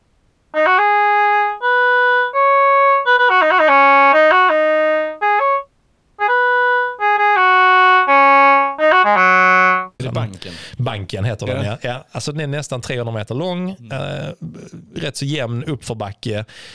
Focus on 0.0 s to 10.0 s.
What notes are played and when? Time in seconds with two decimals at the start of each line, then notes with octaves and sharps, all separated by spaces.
0.55 D#4
0.66 F#4
0.78 G#4
1.62 B4
2.34 C#5
3.06 B4
3.18 B4
3.30 F#4
3.42 D#4
3.51 F#4
3.59 D#4
3.68 C#4
4.13 D#4
4.31 F#4
4.49 D#4
5.21 G#4
5.39 C#5
6.20 G#4
6.28 B4
7.00 G#4
7.18 G#4
7.37 F#4
8.08 C#4
8.80 D#4
8.92 F#4
9.04 G#3
9.16 F#3